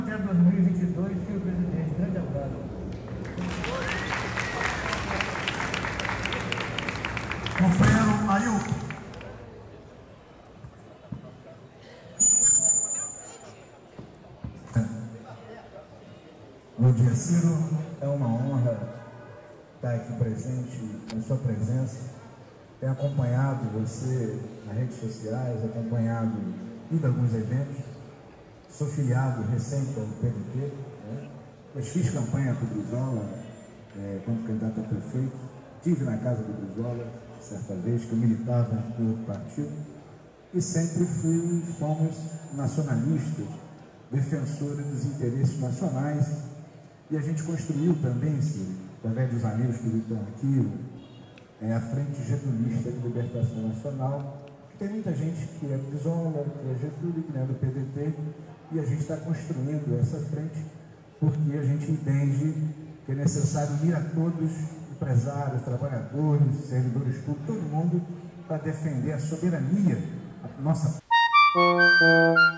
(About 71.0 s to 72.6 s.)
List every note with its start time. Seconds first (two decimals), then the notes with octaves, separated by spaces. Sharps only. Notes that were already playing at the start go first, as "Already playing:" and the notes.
71.11 A#5
71.33 D6
71.56 F3 C#6
71.78 G6
72.01 E3
72.36 F6